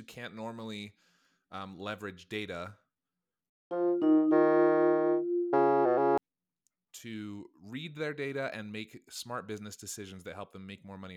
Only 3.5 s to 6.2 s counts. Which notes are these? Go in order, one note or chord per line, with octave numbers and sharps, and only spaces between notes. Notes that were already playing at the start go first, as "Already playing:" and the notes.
F3 F4
D#3 D#4
D#3 F4
C#3
B2
C#3